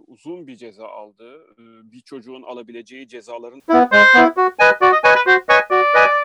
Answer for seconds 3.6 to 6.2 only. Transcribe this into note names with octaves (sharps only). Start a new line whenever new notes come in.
B3 E4
G#3 C5
B3 E4
F#4
B4 D#5 G#5
F#4 D5
D#5
B4 C#5 D#5 G#5
B4
F#4 C5
B4 C#5 D#5 G#5
F#4 D5
B4 D#5 G#5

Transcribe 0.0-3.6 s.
uzun bir ceza aldı. E, bir çocuğun alabileceği cezaların